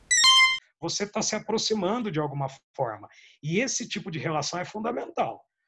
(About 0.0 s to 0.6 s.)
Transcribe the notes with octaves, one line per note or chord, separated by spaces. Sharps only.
B6
A#6
C6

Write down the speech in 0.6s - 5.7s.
você está se aproximando de alguma forma. E esse tipo de relação é fundamental,